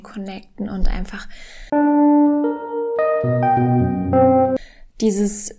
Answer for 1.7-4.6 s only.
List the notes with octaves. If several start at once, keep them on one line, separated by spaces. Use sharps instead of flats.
D4
A#4
D#5
B2
G5
B2
F#2
C4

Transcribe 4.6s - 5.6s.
dieses